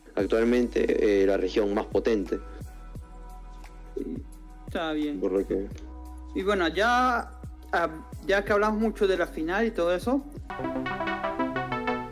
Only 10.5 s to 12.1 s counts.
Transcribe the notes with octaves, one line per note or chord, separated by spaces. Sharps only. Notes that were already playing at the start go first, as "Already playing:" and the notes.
Already playing: G3 F#4
C3
E4
C3
G3 F#4
E4
G3 F#4
G3 E4
C3 E4
C3 F#4
B2 A4
B2 A4